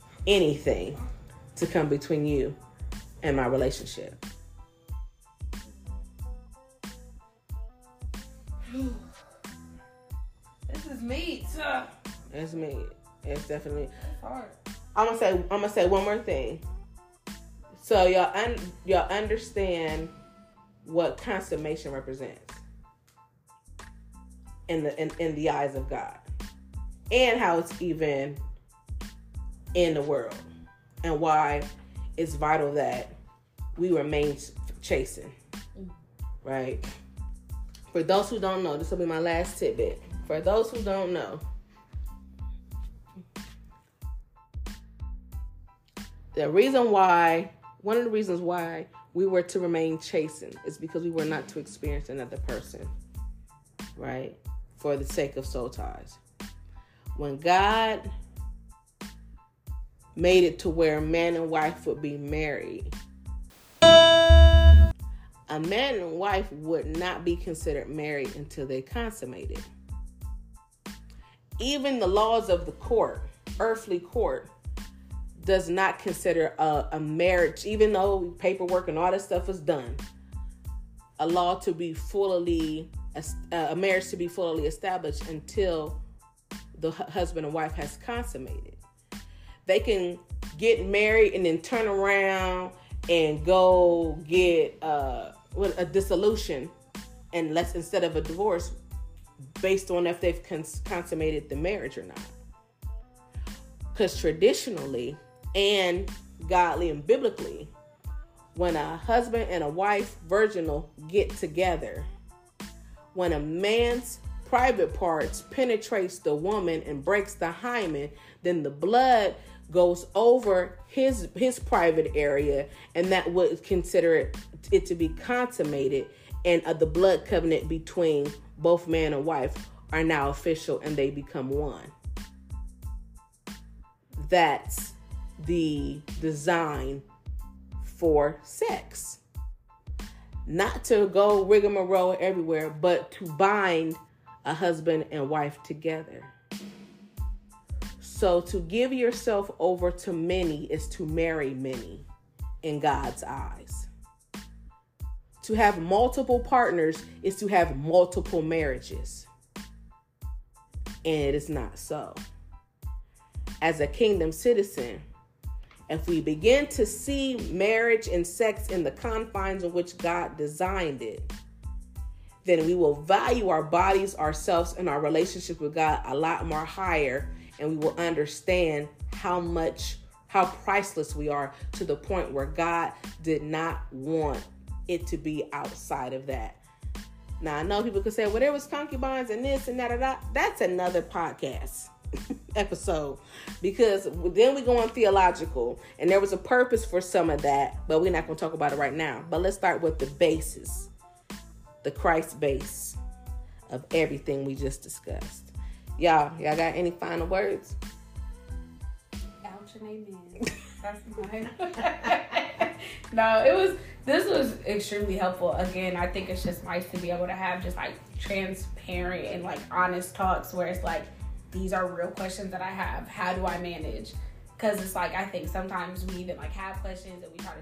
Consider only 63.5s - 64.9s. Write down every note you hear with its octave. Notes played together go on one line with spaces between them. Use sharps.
E4
D2
D2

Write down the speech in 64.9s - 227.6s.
a man and wife would not be considered married until they consummated. Even the laws of the court, earthly court, does not consider a, a marriage, even though paperwork and all that stuff is done, a law to be fully, a marriage to be fully established until the husband and wife has consummated. They can get married and then turn around and go get uh, a dissolution and let's instead of a divorce based on if they've cons- consummated the marriage or not. Because traditionally and godly and biblically, when a husband and a wife virginal get together, when a man's private parts penetrates the woman and breaks the hymen, then the blood goes over his his private area and that would consider it, it to be consummated and uh, the blood covenant between both man and wife are now official and they become one. That's the design for sex not to go rigmarole everywhere but to bind a husband and wife together so to give yourself over to many is to marry many in God's eyes. To have multiple partners is to have multiple marriages. And it is not so. As a kingdom citizen, if we begin to see marriage and sex in the confines in which God designed it, then we will value our bodies, ourselves, and our relationship with God a lot more higher and we will understand how much how priceless we are to the point where God did not want it to be outside of that. Now I know people could say, well, there was concubines and this and that and that. That's another podcast episode because then we go on theological and there was a purpose for some of that, but we're not going to talk about it right now. But let's start with the basis, the Christ base of everything we just discussed. Y'all, y'all got any final words? Ouch and amen. That's no, it was this was extremely helpful. Again, I think it's just nice to be able to have just like transparent and like honest talks where it's like these are real questions that I have. How do I manage? Because it's like I think sometimes we even like have questions and we try to